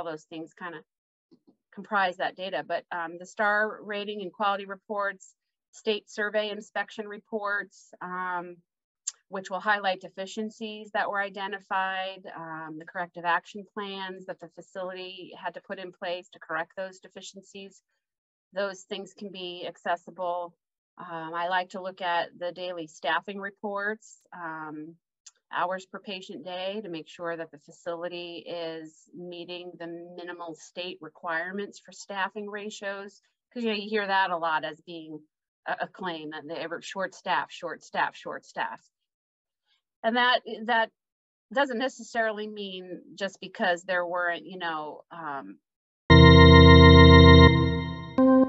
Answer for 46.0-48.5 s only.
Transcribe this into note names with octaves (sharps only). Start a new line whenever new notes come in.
E2 C3 E3 A#4 C6 A#6
C4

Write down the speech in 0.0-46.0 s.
those things kind of comprise that data. But um, the star rating and quality reports, state survey inspection reports, um, which will highlight deficiencies that were identified, um, the corrective action plans that the facility had to put in place to correct those deficiencies. Those things can be accessible. Um, I like to look at the daily staffing reports, um, hours per patient day to make sure that the facility is meeting the minimal state requirements for staffing ratios. Because you, know, you hear that a lot as being a, a claim that they ever short staff, short staff, short staff and that that doesn't necessarily mean just because there weren't you know um,